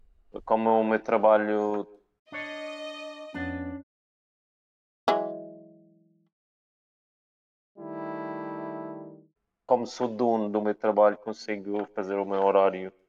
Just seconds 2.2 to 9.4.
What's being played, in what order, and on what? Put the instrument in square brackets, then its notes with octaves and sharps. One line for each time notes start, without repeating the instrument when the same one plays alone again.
[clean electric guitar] D4 C#5 [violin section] D#5
[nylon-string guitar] F2 B3 [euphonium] C#4 [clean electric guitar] D4
[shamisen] E3 F#3 G#3
[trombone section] D#3 G3 A3 E4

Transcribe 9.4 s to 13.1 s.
como sou dono do meu trabalho, consigo fazer o meu horário